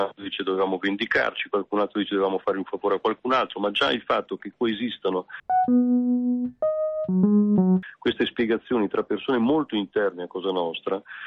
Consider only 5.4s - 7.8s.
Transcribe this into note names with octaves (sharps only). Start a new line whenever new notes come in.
F#5
B3
D#5
F#3
G#3
F#3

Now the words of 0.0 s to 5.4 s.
altro dice dovevamo vendicarci, qualcun altro dice dovevamo fare un favore a qualcun altro, ma già il fatto che coesistano